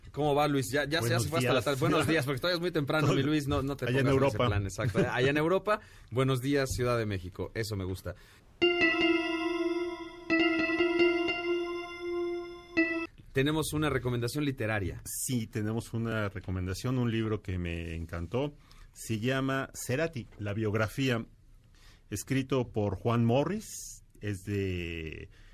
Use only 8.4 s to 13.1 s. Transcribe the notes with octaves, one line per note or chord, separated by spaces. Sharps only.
F4
E4
F4
E4
F4
E4
F4
F4
F4
E4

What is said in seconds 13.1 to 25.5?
Tenemos una recomendación literaria. Sí, tenemos una recomendación, un libro que me encantó. Se llama Cerati, la biografía, escrito por Juan Morris, es de